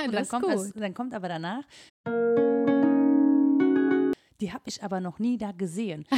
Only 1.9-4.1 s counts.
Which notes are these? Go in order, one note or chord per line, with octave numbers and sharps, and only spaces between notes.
A#3
C#4
C#4
D#4
F#4
G#4
F#4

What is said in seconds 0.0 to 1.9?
Und dann das kommt, als, dann kommt aber danach,